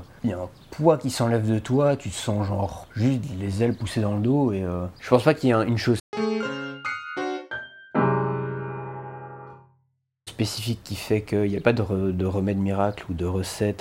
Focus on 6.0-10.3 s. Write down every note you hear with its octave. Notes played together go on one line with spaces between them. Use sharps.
A3 G#4
C#3 C5 F6
D#6 F6 F#6 C7 C#7
D4 F#4 C5
G6
F#2 C3 E3 G3 G#3